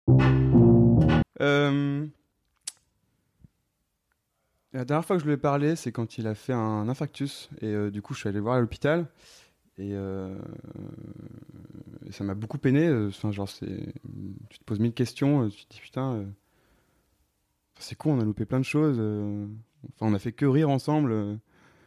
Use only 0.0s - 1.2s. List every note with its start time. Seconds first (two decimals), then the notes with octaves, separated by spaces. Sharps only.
0.08 C2
0.53 A#2 F3
0.97 D#2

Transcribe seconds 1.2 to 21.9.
Euh, La dernière fois que je lui ai parlé, c'est quand il a fait un infarctus. Et euh, du coup, je suis allé le voir à l'hôpital. Et, euh, et ça m'a beaucoup peiné. Enfin, genre, c'est. Tu te poses mille questions. Tu te dis, putain. euh, enfin, c'est con, on a loupé plein de choses. Enfin, on a fait que rire ensemble.